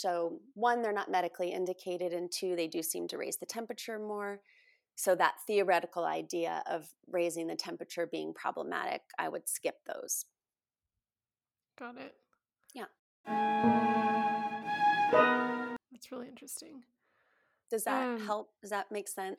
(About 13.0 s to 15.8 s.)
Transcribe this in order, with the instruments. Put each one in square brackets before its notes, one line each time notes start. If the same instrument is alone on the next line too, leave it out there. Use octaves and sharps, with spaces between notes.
[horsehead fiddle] A3 G#5
[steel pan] A#3
[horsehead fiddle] G#5
[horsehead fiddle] B3 A#4 [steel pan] B4 D#5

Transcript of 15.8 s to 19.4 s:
That's really interesting. Does that um, help? Does that make sense?